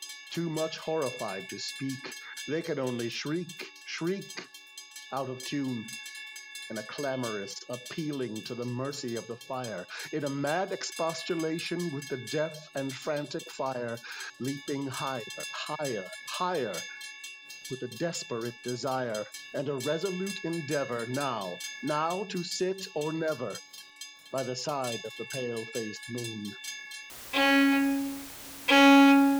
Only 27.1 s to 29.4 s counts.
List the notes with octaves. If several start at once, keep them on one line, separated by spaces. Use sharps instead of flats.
C#4
C#4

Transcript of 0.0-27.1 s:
Too much horrified to speak, they can only shriek, shriek, out of tune, in a clamorous appealing to the mercy of the fire, in a mad expostulation with the deaf and frantic fire, leaping higher, higher, higher, with a desperate desire and a resolute endeavor now, now to sit or never by the side of the pale faced moon.